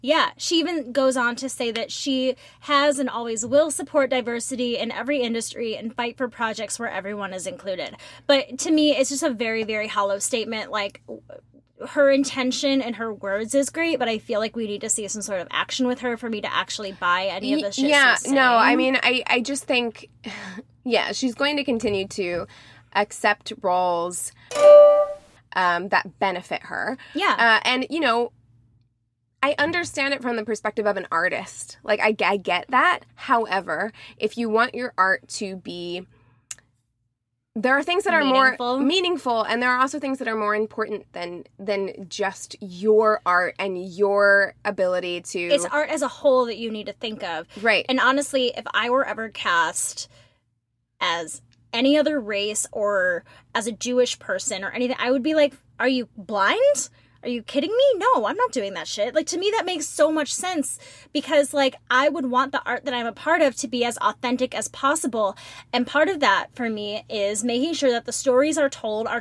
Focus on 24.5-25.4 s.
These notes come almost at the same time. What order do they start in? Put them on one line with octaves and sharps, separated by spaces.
B4 D4 D5 G4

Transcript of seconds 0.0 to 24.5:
Yeah, she even goes on to say that she has and always will support diversity in every industry and fight for projects where everyone is included. But to me, it's just a very, very hollow statement. Like, her intention and her words is great, but I feel like we need to see some sort of action with her for me to actually buy any of the shit yeah, no, I mean, I, I just think, yeah, she's going to continue to accept roles